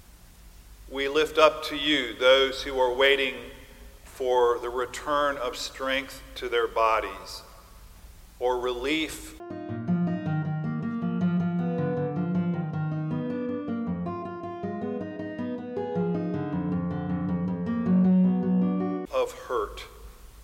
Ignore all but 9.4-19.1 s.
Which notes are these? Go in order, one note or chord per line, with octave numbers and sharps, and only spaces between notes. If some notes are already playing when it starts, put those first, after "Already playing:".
Already playing: F4
D#4
A#2
F3
D#4
D#3
D#3
A#3
A#3
F3
F3
F3
B3
D3
D3
F3
F3
D#3
D#3
D#4
B3
D4
D4
A#3
F2
F4
F4
F4
G#3
B3
D#4
D#4
B3
B3
G#4
F3
D#4
D3
F2
F2
D3
F2
F2
F2
A#3
F#3
F#3
B3
F#3
D4
F#4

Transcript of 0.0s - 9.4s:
We lift up to you those who are waiting for the return of strength to their bodies or relief